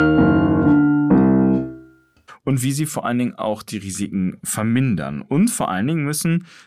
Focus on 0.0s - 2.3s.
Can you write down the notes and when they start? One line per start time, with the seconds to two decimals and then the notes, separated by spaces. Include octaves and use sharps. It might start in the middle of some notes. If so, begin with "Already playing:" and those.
Already playing: D#2 F6
0.18 F#1
0.64 D3
1.10 C2